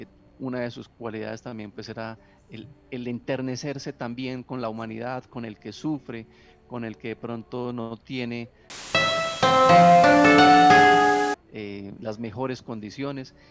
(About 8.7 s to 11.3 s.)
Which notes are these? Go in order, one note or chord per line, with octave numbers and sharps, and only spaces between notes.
E5
C4
F3
D4
A4
F#5
G#4